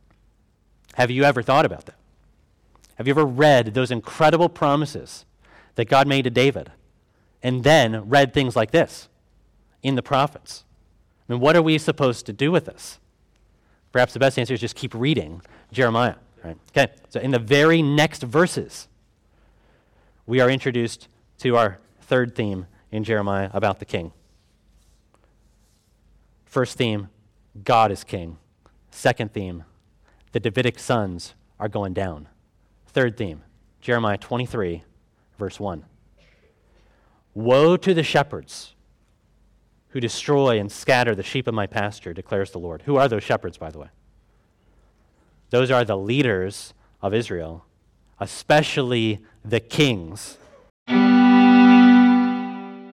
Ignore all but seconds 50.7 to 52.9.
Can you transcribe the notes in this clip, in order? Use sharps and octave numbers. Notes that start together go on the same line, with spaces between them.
G3 B3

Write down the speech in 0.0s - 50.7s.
Have you ever thought about that? Have you ever read those incredible promises that God made to David and then read things like this in the prophets? I mean, what are we supposed to do with this? Perhaps the best answer is just keep reading Jeremiah. Right? Okay, so in the very next verses, we are introduced to our third theme in Jeremiah about the king. First theme God is king. Second theme the Davidic sons are going down. Third theme Jeremiah 23, verse 1. Woe to the shepherds who destroy and scatter the sheep of my pasture, declares the Lord. Who are those shepherds, by the way? Those are the leaders of Israel, especially the kings,